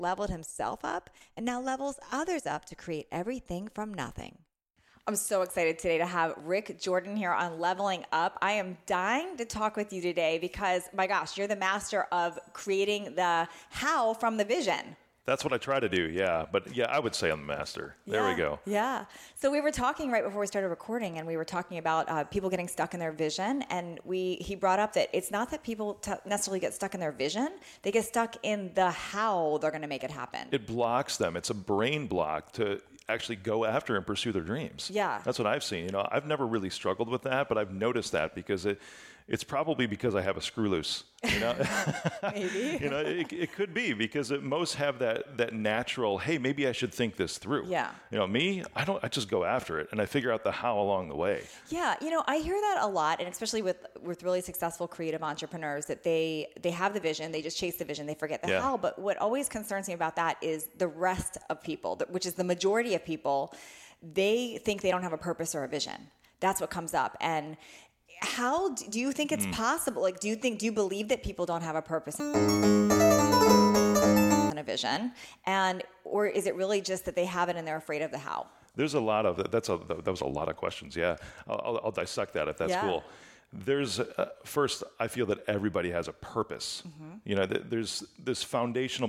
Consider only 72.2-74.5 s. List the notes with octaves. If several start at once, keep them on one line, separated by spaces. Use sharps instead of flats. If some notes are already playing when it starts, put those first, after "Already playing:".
Already playing: D4
G#2
C#6
G#3
G#2 D5
E5
D5
D4
B4
A4
G#2 B4
G#3 C#5
D5
G#2
A5
D4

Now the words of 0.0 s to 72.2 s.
leveled himself up and now levels others up to create everything from nothing. I'm so excited today to have Rick Jordan here on Leveling Up. I am dying to talk with you today because, my gosh, you're the master of creating the how from the vision. That's what I try to do, yeah. But yeah, I would say I'm the master. There yeah, we go. Yeah. So we were talking right before we started recording, and we were talking about uh, people getting stuck in their vision. And we he brought up that it's not that people t- necessarily get stuck in their vision; they get stuck in the how they're going to make it happen. It blocks them. It's a brain block to actually go after and pursue their dreams. Yeah. That's what I've seen. You know, I've never really struggled with that, but I've noticed that because it it's probably because I have a screw loose. You know, maybe. you know, it, it could be because it, most have that that natural. Hey, maybe I should think this through. Yeah. You know, me, I don't. I just go after it and I figure out the how along the way. Yeah. You know, I hear that a lot, and especially with with really successful creative entrepreneurs, that they they have the vision, they just chase the vision, they forget the yeah. how. But what always concerns me about that is the rest of people, which is the majority of people. They think they don't have a purpose or a vision that's what comes up and how do you think it's mm. possible? Like do you think do you believe that people don't have a purpose